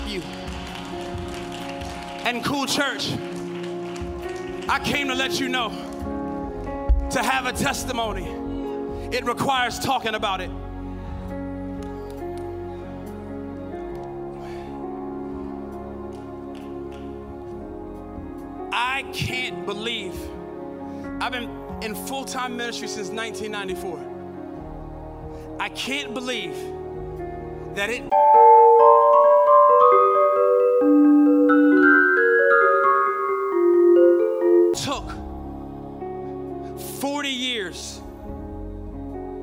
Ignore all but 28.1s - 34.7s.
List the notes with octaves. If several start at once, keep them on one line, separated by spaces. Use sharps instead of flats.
D5 G5 A5
A#4 G5 A5
A#4
D5 A#5 C6
D5
B5 C#6
D5
D5 C6 D6
B4
C#6 D#6
G4
D5
B4
B4
D4
D4
B4
D4 E6 F#6
F#4
F#6
F6 G6
F#4
A#4 F#6 G#6
C#5
D#6 F6
G4
G4 C#6 D#6
G4
G4
F4
F4
C5
A4
F4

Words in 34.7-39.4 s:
took 40 years